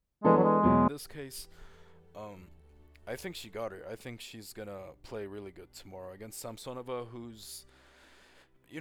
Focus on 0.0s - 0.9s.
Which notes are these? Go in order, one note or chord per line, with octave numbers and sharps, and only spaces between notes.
E3 G#3 B3 D4 A4
F#3
G#3
E2 B2 F#3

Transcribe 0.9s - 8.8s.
this case, um, I think she got her. I think she's gonna play really good tomorrow against Samsonova, who's you